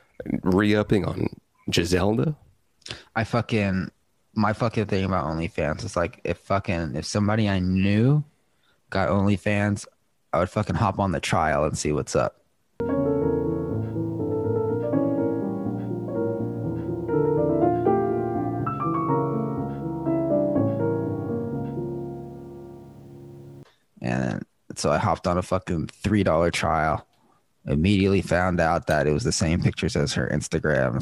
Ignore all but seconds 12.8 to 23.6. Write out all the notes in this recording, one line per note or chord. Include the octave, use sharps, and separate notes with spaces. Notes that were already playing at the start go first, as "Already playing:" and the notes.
Already playing: E1 A#4
C#4 C#5
C#3
A4
E2 A#4
E3
A1
E3
G2 A4
A4
A1 A#4
A4
A#1 A#4
D5
E3 C#4 C#5
A2 A#4
G3
A#1
F3
C#5
A2 A#4
A#1
E2
F3
A#4
D3 A4
A#4
E2 D4 D5
E4 E5
A#1 F4 F5
A3 G4 G5
A#2
A#1
C#2
E6
E3 D6
C#6
C#3 A#4 A#5
A3
C#2
E3
C#3 E4 E5
G3 D4 D5
A1 C#4 C#5
E3 A#4
G2
A#3
C#2
F3